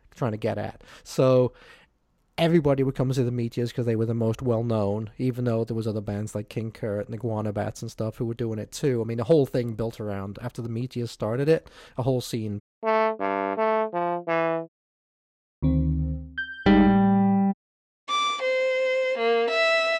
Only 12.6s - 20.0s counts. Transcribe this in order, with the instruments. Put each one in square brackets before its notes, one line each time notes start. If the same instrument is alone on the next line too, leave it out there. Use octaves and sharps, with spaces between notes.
[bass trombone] A3
G2
A3
F3
E3
[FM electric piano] D2 D#3 C4
G6
[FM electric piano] G#1 G#3 D#4 [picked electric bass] G3
[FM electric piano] A2
[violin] D6
C5
A#3
E5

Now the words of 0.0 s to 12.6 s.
trying to get at. So everybody would come to see the Meteors because they were the most well known, even though there was other bands like King Kurt and Guana Batz and stuff who were doing it too. I mean, the whole thing built around after the Meteors started it, a whole scene